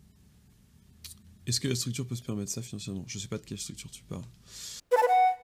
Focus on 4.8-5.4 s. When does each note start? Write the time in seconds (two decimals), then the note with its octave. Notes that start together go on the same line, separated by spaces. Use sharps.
4.92 B4
4.97 A5
5.03 B4
5.08 F#5